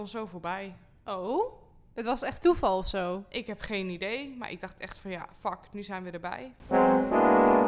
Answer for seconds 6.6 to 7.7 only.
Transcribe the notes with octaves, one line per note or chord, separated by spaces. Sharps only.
F#3 G#3 B3 C4
G#3 A#3 B3 D4 E4 F#4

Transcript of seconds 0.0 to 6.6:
ons zo voorbij. Oh? Het was echt toeval of zo? Ik heb geen idee, maar ik dacht echt van ja, fuck, nu zijn we erbij.